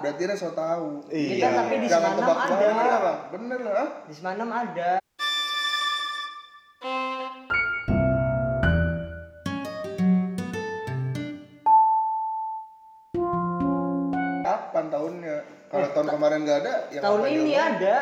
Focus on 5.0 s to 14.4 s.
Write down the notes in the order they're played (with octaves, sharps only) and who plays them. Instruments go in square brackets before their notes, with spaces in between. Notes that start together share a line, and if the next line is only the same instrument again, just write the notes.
[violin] D6 A6
C4
[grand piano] F6 C#7
[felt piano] C2 G2 A#2 [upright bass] A#3 [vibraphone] E5
[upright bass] E2 [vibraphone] D5 [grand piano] F#6
[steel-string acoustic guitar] C#4
D#5
G4
F#3
B3
A4
C3
D4
[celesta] A5
[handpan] F4
F3
C#4
F#5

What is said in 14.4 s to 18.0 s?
Kapan tahunnya? Kalau tahun kemarin nggak ada, ya tahun kapan ini ada.